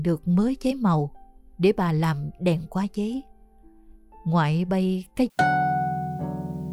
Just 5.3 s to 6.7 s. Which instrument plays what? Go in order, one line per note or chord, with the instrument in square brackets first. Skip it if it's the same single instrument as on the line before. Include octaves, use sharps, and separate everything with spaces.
[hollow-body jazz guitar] E2 D3 F#3 [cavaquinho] F#5
[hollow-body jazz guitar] E2 D3 F#3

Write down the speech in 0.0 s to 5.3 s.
được mới giấy màu để bà làm đèn qua giấy. Ngoại bay cái